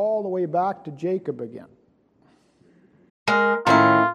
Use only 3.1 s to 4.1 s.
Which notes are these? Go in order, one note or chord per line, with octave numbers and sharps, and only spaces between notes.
G#3 A#4
A2 D#3 C#4 E4 F4 A#5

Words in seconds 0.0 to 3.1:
all the way back to Jacob again.